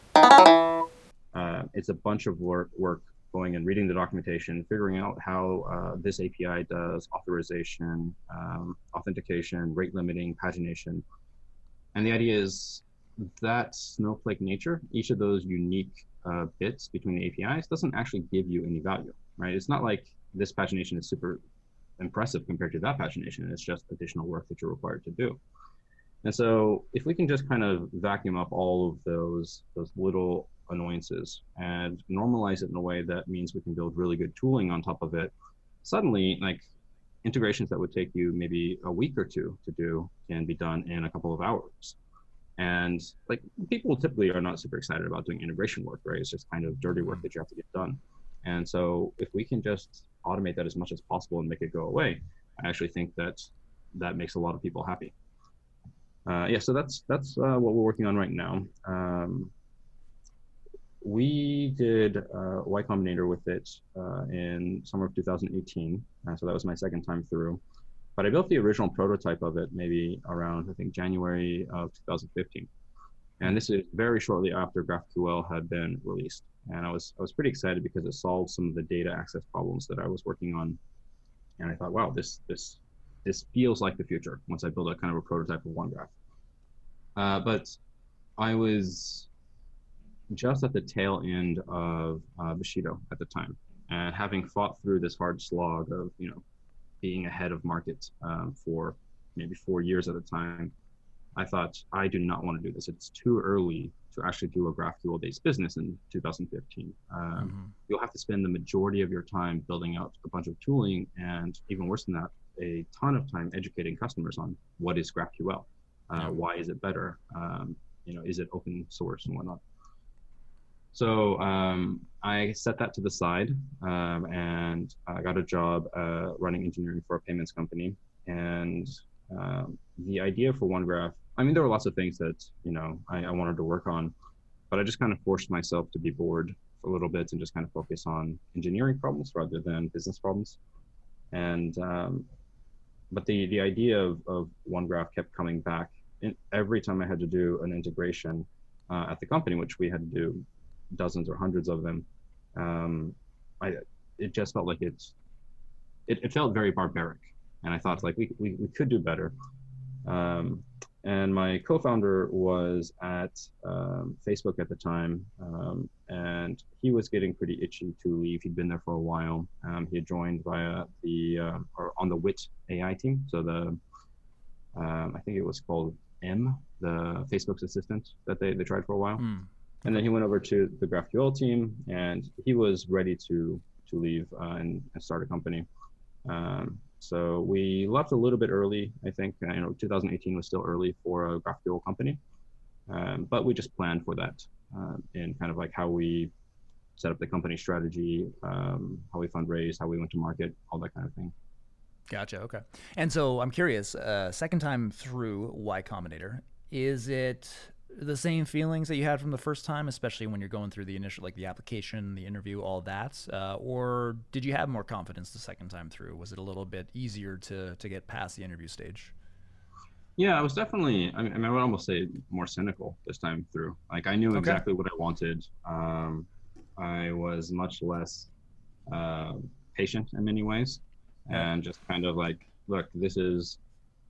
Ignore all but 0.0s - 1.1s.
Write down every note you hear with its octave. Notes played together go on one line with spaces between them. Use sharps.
D#3
B3
C#4
F#3
E3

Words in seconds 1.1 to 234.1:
uh, it's a bunch of work, work going and reading the documentation, figuring out how uh, this API does authorization, um, authentication, rate limiting, pagination. And the idea is that snowflake nature, each of those unique uh, bits between the APIs doesn't actually give you any value, right? It's not like this pagination is super impressive compared to that pagination. It's just additional work that you're required to do. And so if we can just kind of vacuum up all of those those little annoyances and normalize it in a way that means we can build really good tooling on top of it, suddenly like integrations that would take you maybe a week or two to do can be done in a couple of hours. And like people typically are not super excited about doing integration work, right? It's just kind of dirty work mm-hmm. that you have to get done. And so if we can just automate that as much as possible and make it go away, I actually think that that makes a lot of people happy uh, yeah, so that's that's uh, what we're working on right now. Um, we did uh, Y Combinator with it uh, in summer of 2018, uh, so that was my second time through. But I built the original prototype of it maybe around I think January of 2015, and this is very shortly after GraphQL had been released. And I was I was pretty excited because it solved some of the data access problems that I was working on, and I thought, wow, this this this feels like the future once I build a kind of a prototype of OneGraph. Uh, but I was just at the tail end of uh, Bushido at the time, and having fought through this hard slog of you know being ahead of market um, for maybe four years at a time, I thought I do not want to do this. It's too early to actually do a GraphQL-based business in 2015. Um, mm-hmm. You'll have to spend the majority of your time building out a bunch of tooling, and even worse than that, a ton of time educating customers on what is GraphQL, uh, why is it better, um, you know, is it open source and whatnot. So um, I set that to the side um, and I got a job uh, running engineering for a payments company. And um, the idea for OneGraph, I mean, there were lots of things that you know I, I wanted to work on, but I just kind of forced myself to be bored for a little bit and just kind of focus on engineering problems rather than business problems. And um, but the the idea of, of one graph kept coming back in, every time I had to do an integration uh, at the company, which we had to do dozens or hundreds of them. Um, I it just felt like it's it, it felt very barbaric, and I thought like we we, we could do better. Um, and my co-founder was at um, Facebook at the time, um, and he was getting pretty itchy to leave. He'd been there for a while. Um, he had joined via the uh, or on the Wit AI team, so the um, I think it was called M, the Facebook's assistant that they, they tried for a while. Mm. And then he went over to the GraphQL team, and he was ready to to leave uh, and, and, start a company. Um, so we left a little bit early. I think uh, you know 2018 was still early for a GraphQL company, um, but we just planned for that uh, in kind of like how we set up the company strategy, um, how we fundraise, how we went to market, all that kind of thing. Gotcha. Okay. And so I'm curious. Uh, second time through Y Combinator, is it the same feelings that you had from the first time, especially when you're going through the initial, like the application, the interview, all that, uh, or did you have more confidence the second time through? Was it a little bit easier to to get past the interview stage? Yeah, I was definitely. I mean, I would almost say more cynical this time through. Like I knew okay. exactly what I wanted. Um, I was much less uh, patient in many ways, yeah. and just kind of like, look, this is,